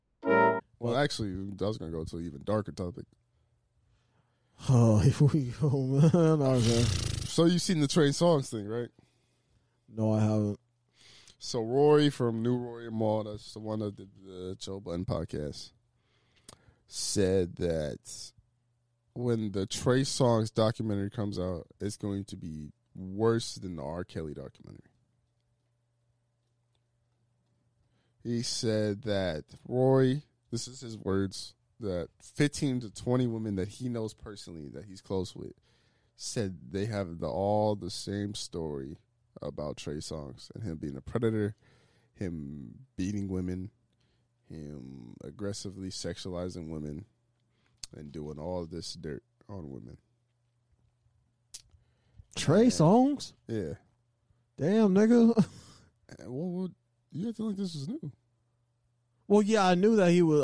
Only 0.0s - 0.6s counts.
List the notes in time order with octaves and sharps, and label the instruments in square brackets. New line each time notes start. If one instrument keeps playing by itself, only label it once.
[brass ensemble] A2 G3 C#4 E4 A#4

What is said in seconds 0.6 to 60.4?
well, actually, I was gonna go to an even darker topic. Oh, here we go, man. Okay. So you seen the Trey Songz thing, right? No, I haven't. So Rory from New Rory and MAL, that's the one that did the Joe Budden podcast, said that when the Trey Songz documentary comes out, it's going to be worse than the R. Kelly documentary. He said that Roy, this is his words, that 15 to 20 women that he knows personally that he's close with said they have the, all the same story about Trey Songz and him being a predator, him beating women, him aggressively sexualizing women, and doing all this dirt on women. Trey Songz. Yeah. Damn, nigga. What would you to think this is new? well, yeah, I knew that he was.